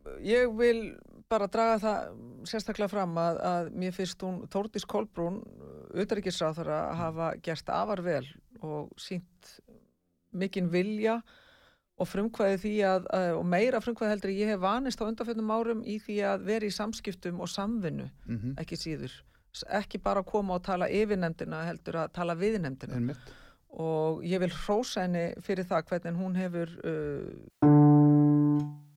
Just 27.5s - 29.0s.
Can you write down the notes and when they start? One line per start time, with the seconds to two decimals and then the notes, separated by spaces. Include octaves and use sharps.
27.62 D3